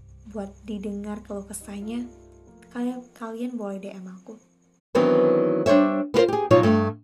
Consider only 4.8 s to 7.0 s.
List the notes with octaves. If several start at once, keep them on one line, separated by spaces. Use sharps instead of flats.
D#3 E3 F#3 B3 C4 D4
G3 D4 C5 C#5 E5
B3 F4 A#4 C5
G4 G#4
B2 F3 F#3 D#4 F4 C#5
G2 A3